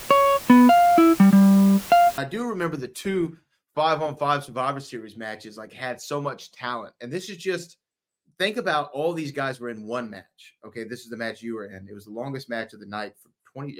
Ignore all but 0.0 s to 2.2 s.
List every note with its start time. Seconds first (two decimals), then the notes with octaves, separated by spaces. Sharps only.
0.11 C#5
0.50 B3
0.69 F5
0.98 E4
1.20 G3
1.33 G3
1.92 F5